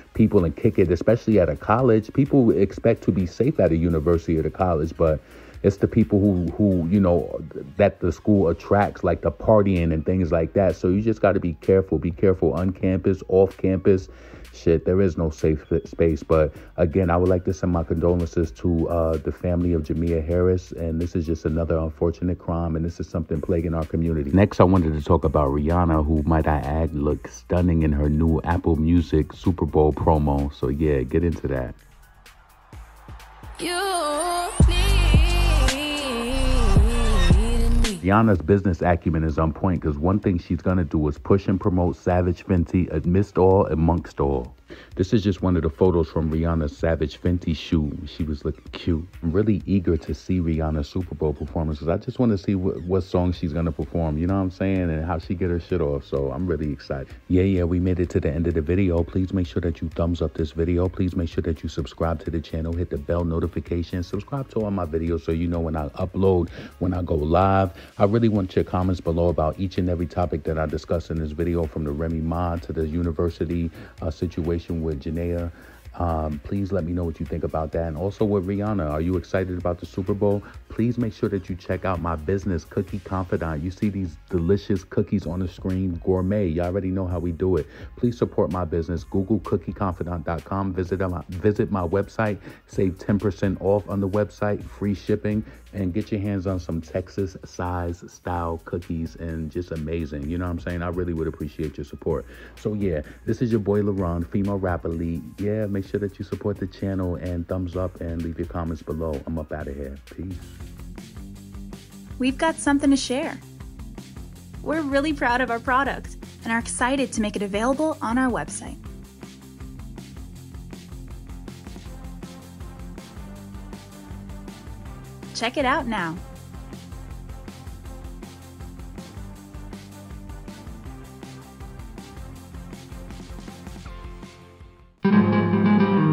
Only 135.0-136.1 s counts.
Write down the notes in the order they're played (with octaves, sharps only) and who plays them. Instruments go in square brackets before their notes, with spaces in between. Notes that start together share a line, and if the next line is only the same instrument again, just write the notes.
[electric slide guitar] G3
G#2 F3 G#3
G#3
G3
G#3
G3
D#3